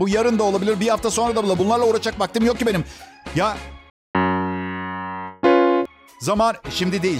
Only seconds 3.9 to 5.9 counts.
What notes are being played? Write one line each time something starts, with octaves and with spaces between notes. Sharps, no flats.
F#2
C#4 F4 B4 C#5